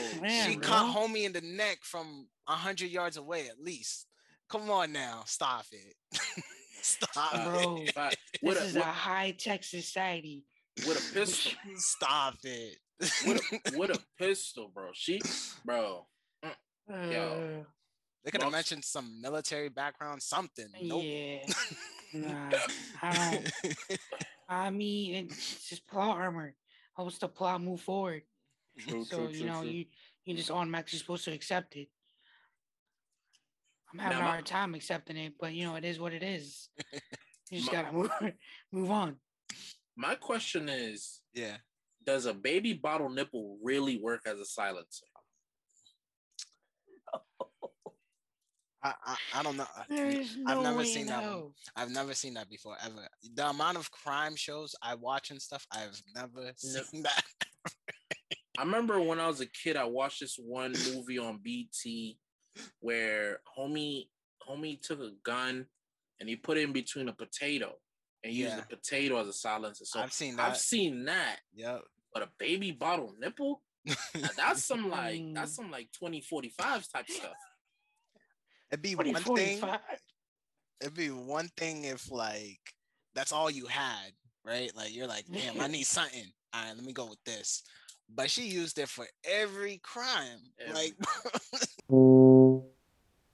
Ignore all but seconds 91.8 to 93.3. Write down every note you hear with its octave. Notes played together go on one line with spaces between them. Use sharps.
C3